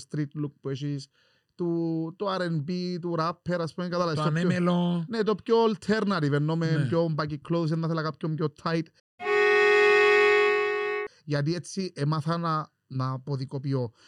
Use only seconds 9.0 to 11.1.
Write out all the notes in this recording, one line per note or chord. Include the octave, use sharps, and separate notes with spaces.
F#4 G#4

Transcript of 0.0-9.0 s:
street look που έχεις, του, το R&B, του rapper, ας πούμε, κατάλαβες. Το το πιο- ανέμελο. Ναι, το πιο alternative, ενώ με Ναι. πιο baggy clothes, να θέλω κάποιον πιο tight,